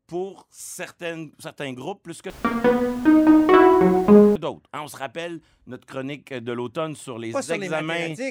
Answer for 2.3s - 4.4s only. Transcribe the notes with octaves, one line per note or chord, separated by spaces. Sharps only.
A#3
B3
D#4
D#4
F#4
E4
F#3
G#3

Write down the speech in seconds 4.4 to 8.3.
d'autres. Hein, on se rappelle notre chronique de l'automne sur les Pas sur les examens,